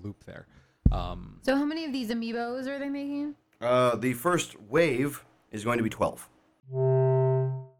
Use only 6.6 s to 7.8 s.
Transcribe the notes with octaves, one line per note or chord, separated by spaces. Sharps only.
C3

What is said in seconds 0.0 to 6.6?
loop there. Um, So how many of these amiibos are they making? Uh, the first wave is going to be 12.